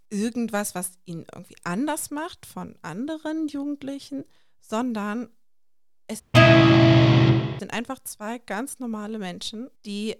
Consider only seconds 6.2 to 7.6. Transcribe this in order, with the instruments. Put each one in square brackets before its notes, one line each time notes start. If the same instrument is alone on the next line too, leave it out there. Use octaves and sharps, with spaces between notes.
[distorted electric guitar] C#2 B2 [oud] E4 D#5